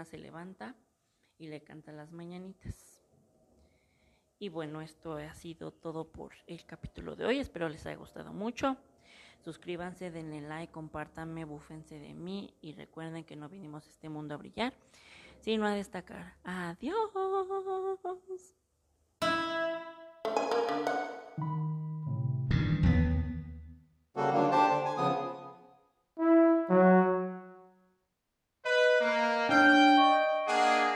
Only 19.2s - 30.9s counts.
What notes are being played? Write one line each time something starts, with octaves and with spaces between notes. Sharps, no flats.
E4
A3
G#5
A#3
D3
F#5
D#3 B5
A2 C3
G2 D#3 E3
D#2 B3
C#3 G3 A#3 F#4 A4
D3 D#3 F#3 A#3 D4
D4 G4 C5 A5
D3
G#5
C#3 F3 B3 D#6
E4
F#3
B4 D#5
A#3
D4 C#5 G5 F6
D5 D#5 C#6 D7
A#3 D4 G#4 F#5 G#5